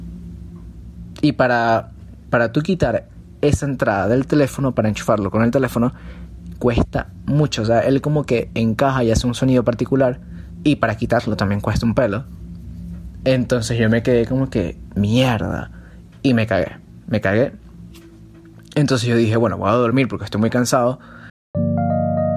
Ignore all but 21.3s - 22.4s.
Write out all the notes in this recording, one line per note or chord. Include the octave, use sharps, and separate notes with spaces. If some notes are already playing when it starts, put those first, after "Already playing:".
G2 D3 F3 A#3 D5
F5
D#5
D#5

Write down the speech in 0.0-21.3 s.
Y para, para tú quitar esa entrada del teléfono, para enchufarlo con el teléfono, cuesta mucho. O sea, él como que encaja y hace un sonido particular. Y para quitarlo también cuesta un pelo. Entonces yo me quedé como que, mierda. Y me cagué. Me cagué. Entonces yo dije, bueno, voy a dormir porque estoy muy cansado.